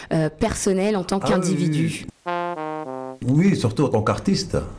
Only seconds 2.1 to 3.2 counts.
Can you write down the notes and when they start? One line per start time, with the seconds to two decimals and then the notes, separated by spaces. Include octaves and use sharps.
2.26 F3
2.56 D#3
2.85 C3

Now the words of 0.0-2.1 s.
euh, personnelle en tant ah qu'individu?